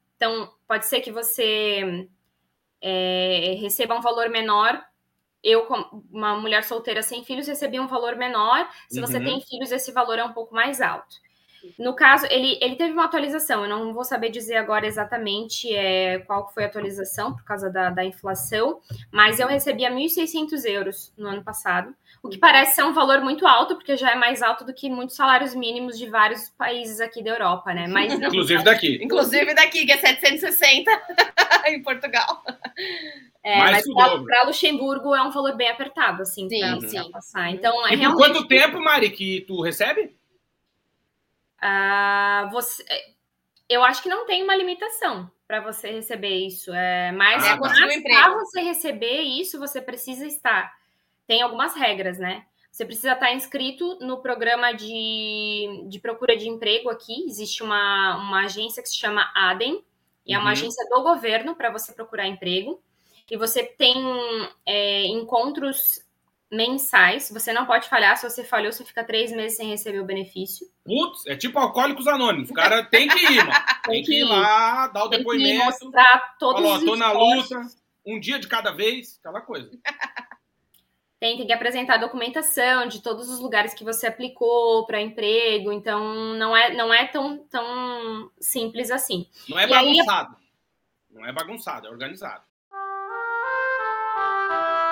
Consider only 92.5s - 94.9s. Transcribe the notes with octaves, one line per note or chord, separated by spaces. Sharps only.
G4
A#4
C5
A4
G4
E4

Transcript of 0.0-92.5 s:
Então, pode ser que você é, receba um valor menor. Eu, uma mulher solteira sem filhos, recebi um valor menor. Se uhum. você tem filhos, esse valor é um pouco mais alto. No caso, ele, ele teve uma atualização, eu não vou saber dizer agora exatamente é, qual foi a atualização por causa da, da inflação, mas eu recebia 1.600 euros no ano passado, o que parece ser um valor muito alto, porque já é mais alto do que muitos salários mínimos de vários países aqui da Europa, né? Mas Inclusive daqui. Inclusive daqui, que é 760 em Portugal. É, mas para Luxemburgo é um valor bem apertado, assim, para passar. Então, é e por quanto tempo, Mari, que tu recebe? Uh, você, eu acho que não tem uma limitação para você receber isso. É, mas ah, para você receber isso, você precisa estar. Tem algumas regras, né? Você precisa estar inscrito no programa de, de procura de emprego aqui. Existe uma, uma agência que se chama ADEM, e é uma uhum. agência do governo para você procurar emprego. E você tem é, encontros mensais. Você não pode falhar. Se você falhou, você fica três meses sem receber o benefício. Putz, é tipo alcoólicos anônimos. O cara tem que ir, mano. Tem, que ir lá, dar o tem depoimento. Que mostrar todos falou, os tô na luta, um dia de cada vez, aquela coisa. Tem, tem que apresentar documentação de todos os lugares que você aplicou para emprego, então não é, não é tão, tão simples assim. Não é bagunçado. Não é bagunçado, é organizado.